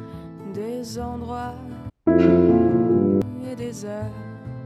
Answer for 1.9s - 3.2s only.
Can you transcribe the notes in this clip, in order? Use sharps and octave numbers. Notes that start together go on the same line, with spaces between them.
F2 E4
F3
A#2
A#2
G2 A#2